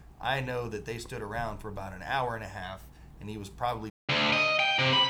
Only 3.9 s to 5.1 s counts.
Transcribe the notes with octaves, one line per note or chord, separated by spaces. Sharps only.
D2
D#5
G5
C3
B5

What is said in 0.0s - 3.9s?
I know that they stood around for about an hour and a half. And he was probably